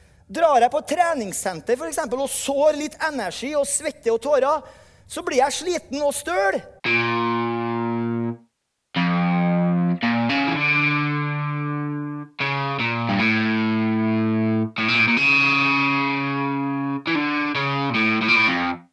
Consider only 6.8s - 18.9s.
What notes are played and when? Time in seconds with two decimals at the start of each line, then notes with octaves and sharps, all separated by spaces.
6.86 A#2
8.97 F2
10.03 A#2
10.29 C#3
10.47 E3
10.56 D3
12.41 C#3
12.80 A#2
13.09 G2
13.19 A2
14.78 A2
14.88 A#2
14.99 A2
15.08 A#2
15.17 C#3
17.08 E3
17.16 D3
17.55 C#3
17.90 A#2
17.94 A2
18.22 A2
18.28 A#2
18.36 A2
18.47 F2